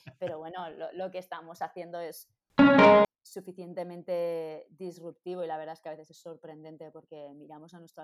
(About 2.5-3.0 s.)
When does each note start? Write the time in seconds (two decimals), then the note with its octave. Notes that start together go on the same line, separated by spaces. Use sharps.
2.59 C#4
2.78 G#3 A#4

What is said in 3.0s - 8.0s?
suficientemente disruptivo y la verdad es que a veces es sorprendente porque miramos a nuestro